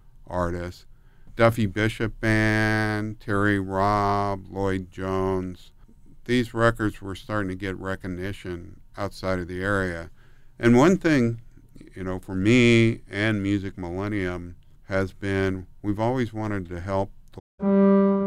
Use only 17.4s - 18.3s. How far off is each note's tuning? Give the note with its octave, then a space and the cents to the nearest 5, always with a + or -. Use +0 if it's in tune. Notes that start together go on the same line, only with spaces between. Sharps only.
G3 +5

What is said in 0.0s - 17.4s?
artists. Duffy Bishop Band, Terry Robb, Lloyd Jones. These records were starting to get recognition outside of the area. And one thing, you know, for me and Music Millennium has been we've always wanted to help the